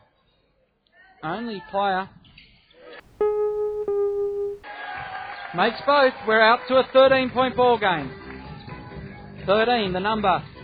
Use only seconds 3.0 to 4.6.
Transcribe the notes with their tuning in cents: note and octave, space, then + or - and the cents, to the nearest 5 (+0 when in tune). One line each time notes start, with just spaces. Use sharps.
G#4 +20
G#4 -45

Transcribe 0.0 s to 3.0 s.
Only player